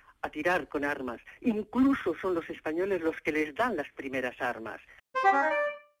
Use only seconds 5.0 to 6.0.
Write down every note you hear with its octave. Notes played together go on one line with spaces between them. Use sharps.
C5
G4
C#4
D#4
D5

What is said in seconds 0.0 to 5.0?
a tirar con armas. Incluso son los españoles los que les dan las primeras armas